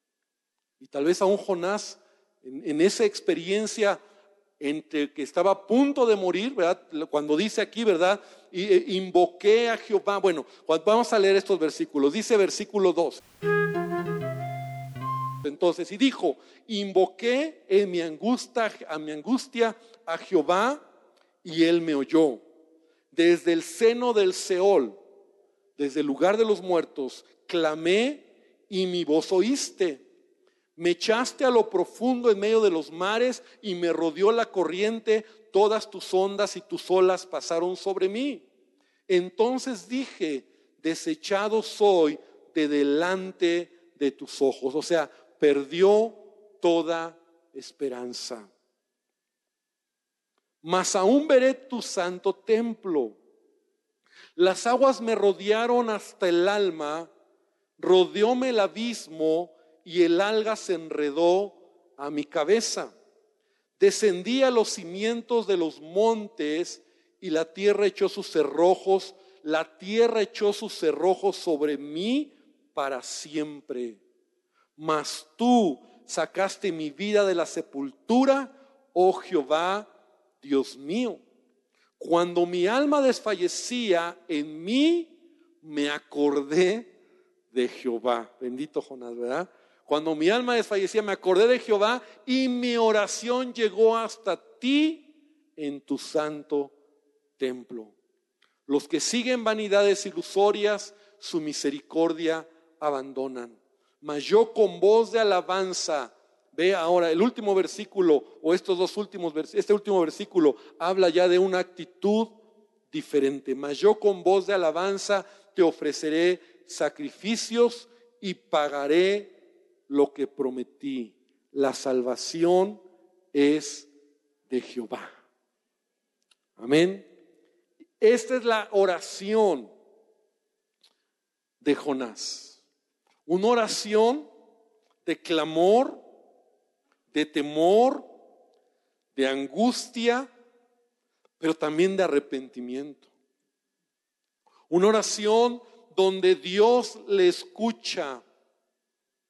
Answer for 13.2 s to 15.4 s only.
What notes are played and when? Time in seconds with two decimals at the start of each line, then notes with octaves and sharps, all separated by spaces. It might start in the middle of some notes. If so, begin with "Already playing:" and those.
13.43 E3 G#4
13.74 F3 F4
13.90 F4
13.98 F3
14.06 E3 G#4
14.21 C3 E5
14.38 F5
14.96 B2
15.01 C3 C6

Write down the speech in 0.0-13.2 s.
Y tal vez aún Jonás, en, esa experiencia entre que estaba a punto de morir, ¿verdad? Cuando dice aquí, ¿verdad? Y, e, invoqué a Jehová. Bueno, vamos a leer estos versículos. Dice versículo 2.